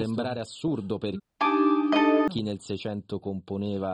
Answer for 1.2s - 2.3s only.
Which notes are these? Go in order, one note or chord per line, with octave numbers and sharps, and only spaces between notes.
D4 D#4 G4 G#5 A5 D6
A4 D#5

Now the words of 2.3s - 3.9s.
chi nel 600 componeva...